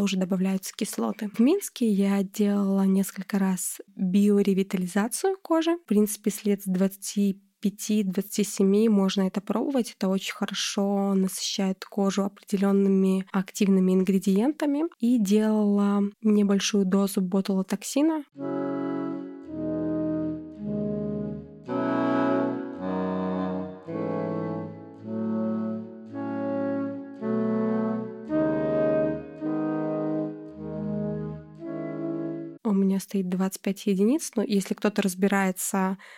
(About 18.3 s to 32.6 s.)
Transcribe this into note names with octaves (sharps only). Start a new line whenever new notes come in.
C#3 F#3 C#4 E4
E2 B2 G#3 D#4
D#2 C#3 G#3
B2 F#3 A3 C#4 E4
F#2 D#3 F#3
G#2 E3 A3 C#4 E4
A2 F#3 A3
A2 F#3 C#4
B2 F#3 A3
D#2 C#3 G#3 D#4
D#3 G#3 B3 D#4
D#2 D#3 G#3
D#3 G#3 C#4 E4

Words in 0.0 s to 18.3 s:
уже добавляются кислоты. В Минске я делала несколько раз биоревитализацию кожи. В принципе, след с 20 25-27 можно это пробовать. Это очень хорошо насыщает кожу определенными активными ингредиентами. И делала небольшую дозу ботулотоксина.